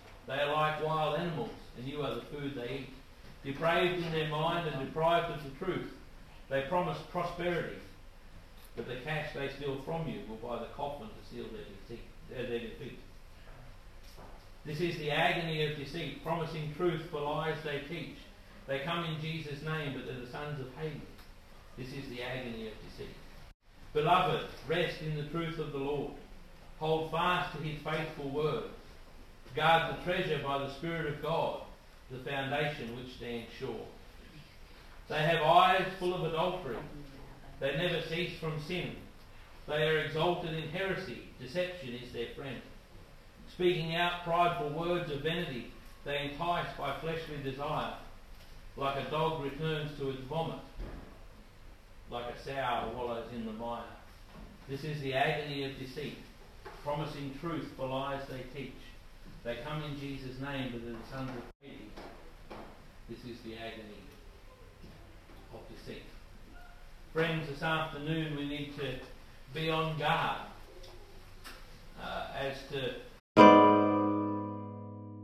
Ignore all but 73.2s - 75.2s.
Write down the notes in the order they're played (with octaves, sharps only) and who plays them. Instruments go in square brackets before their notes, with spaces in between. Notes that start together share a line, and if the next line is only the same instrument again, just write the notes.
[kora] G#2 B3 C5 D5